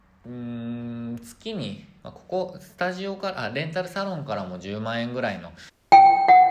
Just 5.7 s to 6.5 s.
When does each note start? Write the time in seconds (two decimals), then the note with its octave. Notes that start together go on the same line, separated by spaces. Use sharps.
5.92 G5
6.28 F#5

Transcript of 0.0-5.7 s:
うん、月に、まあ、ここ、スタジオから、あ、レンタルサロンからも10万円ぐらいの、